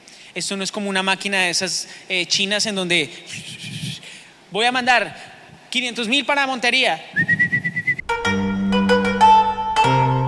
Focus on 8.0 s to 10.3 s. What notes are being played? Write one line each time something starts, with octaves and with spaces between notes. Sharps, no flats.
A#4
G2 A#4
G2
B4
B4
A#4
A4
A4
C3 A#4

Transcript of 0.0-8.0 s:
Esto no es como una máquina de esas eh, chinas en donde voy a mandar 500 mil para Montería